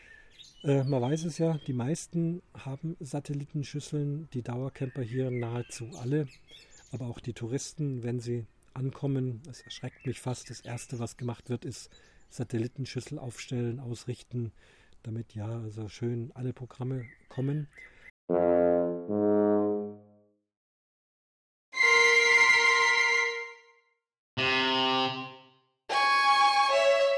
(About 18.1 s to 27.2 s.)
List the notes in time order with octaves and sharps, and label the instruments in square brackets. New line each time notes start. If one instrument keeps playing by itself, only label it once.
[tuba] F2
G#2
[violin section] A#4 C6 B6 C7
[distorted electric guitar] C3
[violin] G#5 C#6
C#5 E5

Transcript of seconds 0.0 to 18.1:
Äh, man weiß es ja, die meisten haben Satellitenschüsseln, die Dauercamper hier nahezu alle, aber auch die Touristen, wenn sie ankommen, es erschreckt mich fast, das Erste, was gemacht wird, ist Satellitenschüssel aufstellen, ausrichten, damit ja also schön alle Programme kommen.